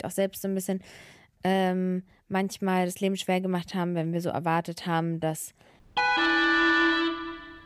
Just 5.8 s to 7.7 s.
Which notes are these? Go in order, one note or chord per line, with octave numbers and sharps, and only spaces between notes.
B4 G#5
D4 E4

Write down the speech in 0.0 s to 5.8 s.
auch selbst so ein bisschen ähm, manchmal das Leben schwer gemacht haben, wenn wir so erwartet haben, dass,